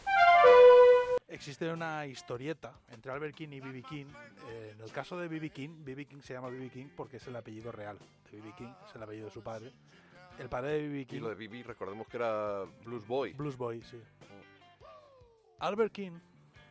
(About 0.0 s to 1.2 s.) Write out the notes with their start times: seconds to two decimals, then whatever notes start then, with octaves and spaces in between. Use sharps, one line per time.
0.06 G5
0.16 F5
0.25 C6
0.34 D5
0.44 B4